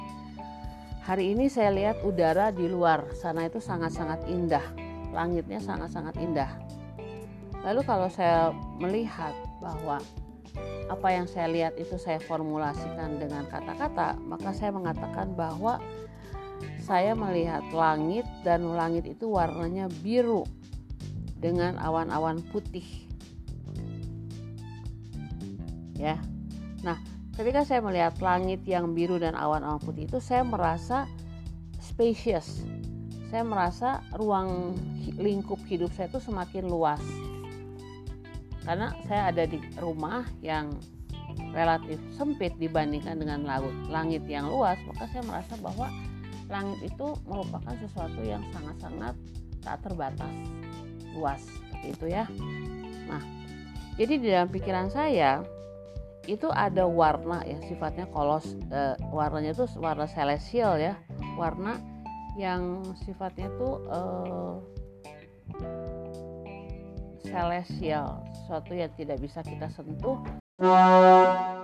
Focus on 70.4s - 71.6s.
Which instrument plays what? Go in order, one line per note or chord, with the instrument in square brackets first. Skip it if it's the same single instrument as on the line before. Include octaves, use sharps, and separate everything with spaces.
[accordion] F#3